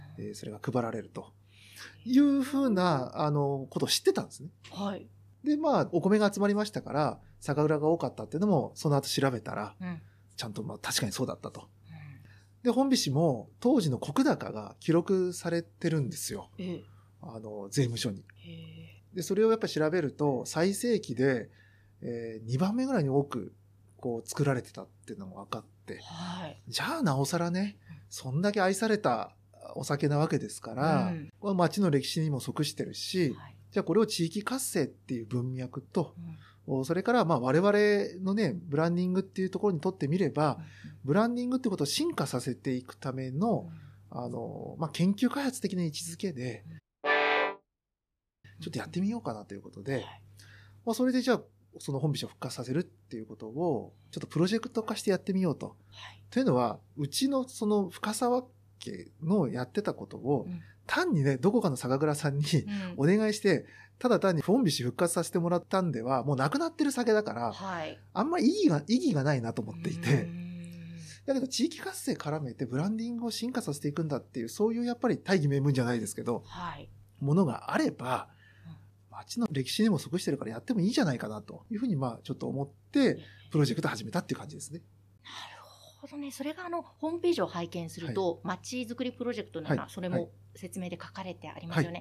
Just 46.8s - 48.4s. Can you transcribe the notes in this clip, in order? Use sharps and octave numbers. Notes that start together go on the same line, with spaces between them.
E2 D3 G3 D5
C5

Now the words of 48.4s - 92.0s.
ちょっとやってみようかなということで、まあ、それでじゃあ、その本ビシを復活させるっていうことを、ちょっとプロジェクト化してやってみようと。はい。というのは、うちのその深沢家のやってたことを、うん単にね、どこかの酒蔵さんにお願いして、ただ単に本ビシ復活させてもらったんでは、もうなくなってる酒だから、はい。あんまり意義が、意義がないなと思っていうて、んだけど地域活性絡めてブランディングを進化させていくんだっていう、そういうやっぱり大義名分じゃないですけど、はい。ものがあればうん、街の歴史にも即してるからやってもいいじゃないかなというふうに、まあちょっと思って、プロジェクト始めたっていう感じですね。なるほどね。それがあの、ホームページを拝見すると、街づくりプロジェクトな、はいはいそれも説明で書かれてありますよね。